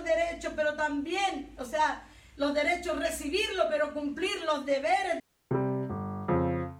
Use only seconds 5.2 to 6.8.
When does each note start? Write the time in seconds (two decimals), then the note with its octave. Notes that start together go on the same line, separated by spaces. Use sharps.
5.51 C3 G3
5.90 G1
6.28 F2 C#3 F3 C4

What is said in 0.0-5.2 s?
derechos, pero también, o sea, los derechos recibirlo, pero cumplir los deberes